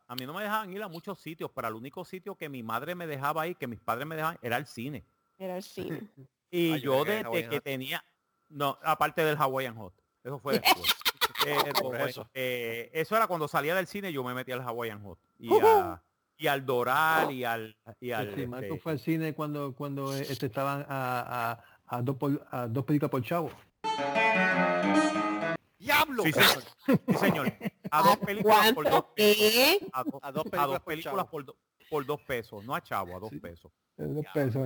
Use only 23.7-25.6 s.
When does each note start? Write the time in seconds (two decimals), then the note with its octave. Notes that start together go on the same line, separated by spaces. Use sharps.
23.84 A4
23.98 C#3
24.15 A3
24.35 F#3
24.51 F2
24.83 G2
24.94 D#4
25.15 G#2
25.41 E3